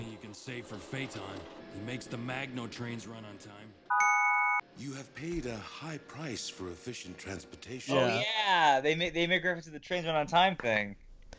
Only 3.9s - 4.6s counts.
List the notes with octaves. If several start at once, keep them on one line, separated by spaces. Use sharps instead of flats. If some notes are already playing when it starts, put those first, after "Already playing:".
Already playing: G#5 B5 D#6 F#6
C#7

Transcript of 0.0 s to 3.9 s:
Thing you can say for Phaeton. He makes the Magno trains run on time.